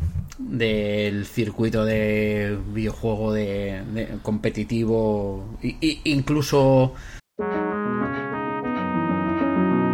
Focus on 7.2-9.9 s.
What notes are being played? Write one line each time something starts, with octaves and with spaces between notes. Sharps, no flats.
F#3 G#3
D#4
G#3 D#4
B2
C#3 C#4
G#3
G#3 D#4
C#4
B3 D#4
F#2
E3
F#2
E4
C#4
F#3
B2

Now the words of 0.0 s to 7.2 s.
del circuito de videojuego de, de competitivo y, y- incluso